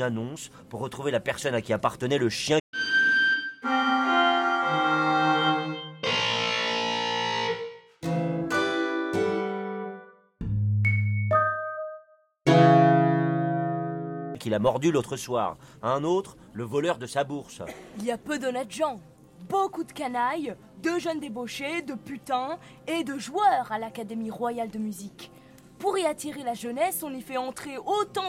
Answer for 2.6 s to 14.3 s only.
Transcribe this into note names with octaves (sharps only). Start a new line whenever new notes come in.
G6
C4 C#4 G4 A#4
F4
D#3 C5
A#4 C5
D2 C#3 E3 E4
C#4 G4 B4 D5
G3 A4 F#5
G#2
C#7
D#5 D#6 G6
C#3 E3 C#5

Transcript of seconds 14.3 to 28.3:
qu'il a mordu l'autre soir. Un autre, le voleur de sa bourse. Il y a peu d'honnêtes gens, beaucoup de canailles, de jeunes débauchés, de putains et de joueurs à l'Académie royale de musique. Pour y attirer la jeunesse, on y fait entrer autant